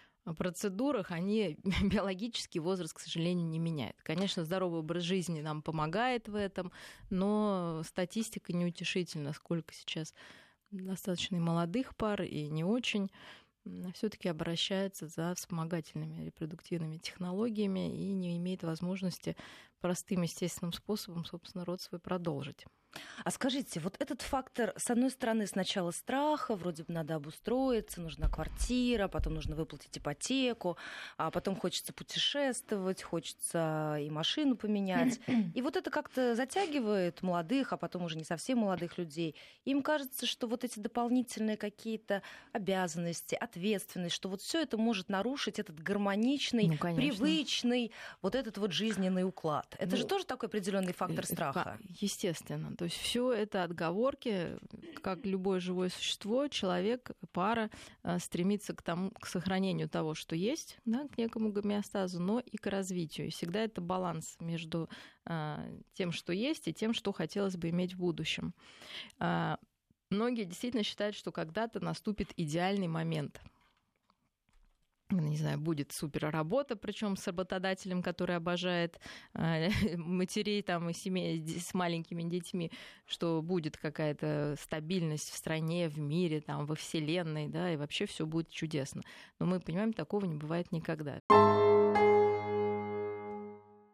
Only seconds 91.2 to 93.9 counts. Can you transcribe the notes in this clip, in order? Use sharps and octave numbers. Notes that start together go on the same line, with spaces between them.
G#2 E5 A5 C6
G#4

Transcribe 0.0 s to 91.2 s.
процедурах, они биологический возраст, к сожалению, не меняют. Конечно, здоровый образ жизни нам помогает в этом, но статистика неутешительна, сколько сейчас достаточно и молодых пар, и не очень все-таки обращается за вспомогательными репродуктивными технологиями и не имеет возможности простым естественным способом, собственно, род свой продолжить. А скажите, вот этот фактор, с одной стороны, сначала страха, вроде бы надо обустроиться, нужна квартира, потом нужно выплатить ипотеку, а потом хочется путешествовать, хочется и машину поменять. И вот это как-то затягивает молодых, а потом уже не совсем молодых людей. Им кажется, что вот эти дополнительные какие-то обязанности, ответственность, что вот все это может нарушить этот гармоничный, ну, привычный вот этот вот жизненный уклад. Это ну, же тоже такой определенный фактор э, страха. Естественно. То есть все это отговорки, как любое живое существо, человек, пара э, стремится к, тому, к сохранению того, что есть, да, к некому гомеостазу, но и к развитию. И всегда это баланс между тем, что есть, и тем, что хотелось бы иметь в будущем. Многие действительно считают, что когда-то наступит идеальный момент– не знаю, будет супер работа, причем с работодателем, который обожает э, матерей там, и семей с маленькими детьми, что будет какая-то стабильность в стране, в мире, там, во Вселенной, да, и вообще все будет чудесно. Но мы понимаем, такого не бывает никогда.